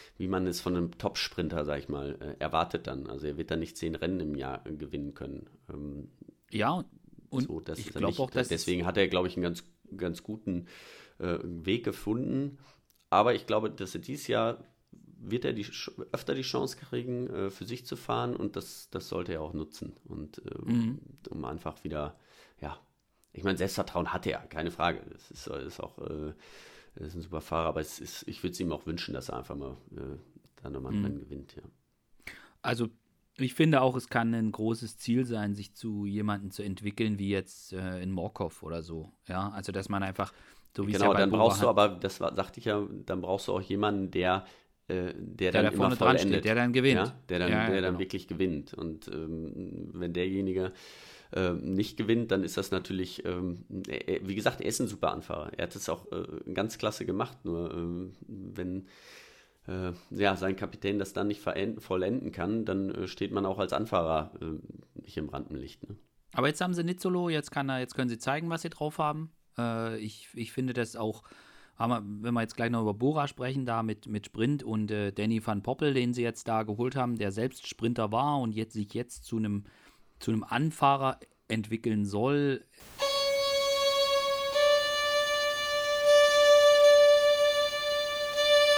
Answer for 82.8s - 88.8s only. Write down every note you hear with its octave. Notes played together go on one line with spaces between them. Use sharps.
C#5
D5
D5
D5
D5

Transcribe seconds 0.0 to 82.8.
wie man es von einem Top-Sprinter, sag ich mal, äh, erwartet dann. Also er wird dann nicht zehn Rennen im Jahr äh, gewinnen können. Ähm, ja, und so, ich glaube auch, dass deswegen hat er, glaube ich, einen ganz, ganz guten äh, Weg gefunden. Aber ich glaube, dass er dieses Jahr wird er die, öfter die Chance kriegen, äh, für sich zu fahren und das, das sollte er auch nutzen. Und ähm, mhm. um einfach wieder, ja, ich meine, Selbstvertrauen hat er, keine Frage. Das ist, ist auch äh, ist ein super Fahrer, aber es ist, ich würde es ihm auch wünschen, dass er einfach mal äh, dann nochmal mhm. gewinnt, ja. Also ich finde auch, es kann ein großes Ziel sein, sich zu jemandem zu entwickeln, wie jetzt äh, in Morkov oder so. Ja, also dass man einfach, so wie genau, es ja dann brauchst du aber, das war, sagte ich ja, dann brauchst du auch jemanden, der äh, der, der dann da vorne dran steht, der dann gewinnt. Ja? Der dann, ja, der dann genau. wirklich gewinnt. Und ähm, wenn derjenige äh, nicht gewinnt, dann ist das natürlich, ähm, er, wie gesagt, er ist ein super Anfahrer. Er hat es auch äh, ganz klasse gemacht. Nur ähm, wenn äh, ja, sein Kapitän das dann nicht vollenden kann, dann äh, steht man auch als Anfahrer äh, nicht im Rampenlicht. Ne? Aber jetzt haben sie Nizzolo, jetzt, kann er, jetzt können sie zeigen, was sie drauf haben. ich, ich finde das auch wenn wir jetzt gleich noch über Bora sprechen, da mit, mit Sprint und äh, Danny van Poppel, den sie jetzt da geholt haben, der selbst Sprinter war und jetzt sich jetzt zu einem zu einem Anfahrer entwickeln soll,